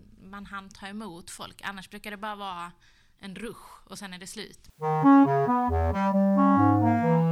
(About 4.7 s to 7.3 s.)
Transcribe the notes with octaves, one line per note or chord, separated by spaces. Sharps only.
D#3
C#4
C#3
B3
E2
G3
G3
C#4
G#2
A#3
E3